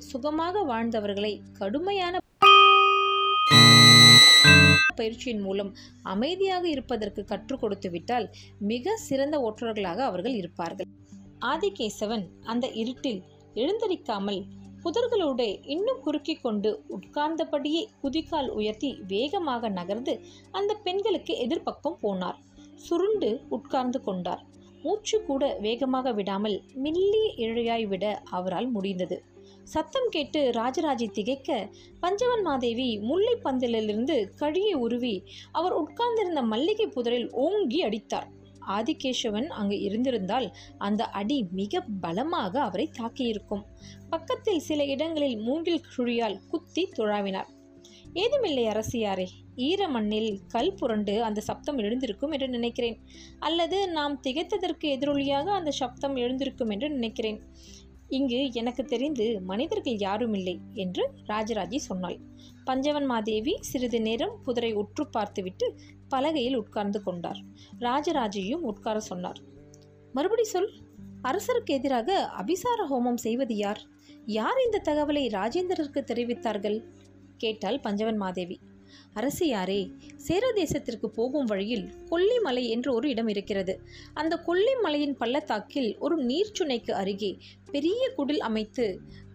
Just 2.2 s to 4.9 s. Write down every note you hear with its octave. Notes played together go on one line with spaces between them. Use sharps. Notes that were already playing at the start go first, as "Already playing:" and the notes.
G4 D#6 D#7 G7
A#2 D3 B6 C7
F#2 D3 G6 E7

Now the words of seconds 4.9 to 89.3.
பயிற்சியின் மூலம் அமைதியாக இருப்பதற்கு கற்றுக் கொடுத்து விட்டால் மிக சிறந்த ஒற்றர்களாக அவர்கள் இருப்பார்கள். ஆதிகேசவன் அந்த இருட்டில் எழுந்தரிக்காமல் புதர்களோடு இன்னும் குறுக்கிக் கொண்டு உட்கார்ந்தபடியே குதிக்கால் உயர்த்தி வேகமாக நகர்ந்து அந்த பெண்களுக்கு எதிர்ப்பக்கம் போனார். சுருண்டு உட்கார்ந்து கொண்டார். மூச்சு கூட வேகமாக விடாமல் மில்லி இழையாய் விட அவரால் முடிந்தது. சத்தம் கேட்டு ராஜராஜை திகைக்க பஞ்சவன் மாதேவி முல்லை பந்தலிலிருந்து கழியை உருவி அவர் உட்கார்ந்திருந்த மல்லிகை புதரில் ஓங்கி அடித்தார். ஆதிகேசவன் அங்கு இருந்திருந்தால் அந்த அடி மிக பலமாக அவரை தாக்கியிருக்கும். பக்கத்தில் சில இடங்களில் மூங்கில் குழியால் குத்தி துழாவினார். ஏதுமில்லை அரசியாரே. ஈர மண்ணில் கல் புரண்டு அந்த சப்தம் எழுந்திருக்கும் என்று நினைக்கிறேன். அல்லது நாம் திகைத்ததற்கு எதிரொலியாக அந்த சப்தம் எழுந்திருக்கும் என்று நினைக்கிறேன். இங்கு எனக்கு தெரிந்து மனிதர்கள் யாரும் இல்லை என்று ராஜராஜி சொன்னாள். பஞ்சவன் மாதேவி சிறிது நேரம் புதரை உற்று பார்த்துவிட்டு பலகையில் உட்கார்ந்து கொண்டார். ராஜராஜியும் உட்கார சொன்னார். மறுபடி சொல். அரசருக்கு எதிராக அபிசார ஹோமம் செய்வது யார்? யார் இந்த தகவலை ராஜேந்திரருக்கு தெரிவித்தார்கள்? கேட்டாள் பஞ்சவன் மாதேவி. அரசியாரே சேர தேசத்திற்கு போகும் வழியில் கொல்லிமலை என்று ஒரு இடம் இருக்கிறது. அந்த கொல்லிமலையின் பள்ளத்தாக்கில் ஒரு நீர்ச்சுனைக்கு அருகே பெரிய குடில் அமைத்து